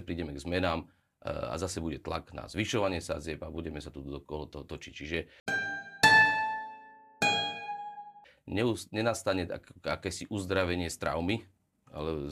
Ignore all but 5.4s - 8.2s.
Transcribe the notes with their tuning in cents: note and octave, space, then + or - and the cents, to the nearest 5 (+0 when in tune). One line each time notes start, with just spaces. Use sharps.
G5 +20
A5 -10
G#5 -20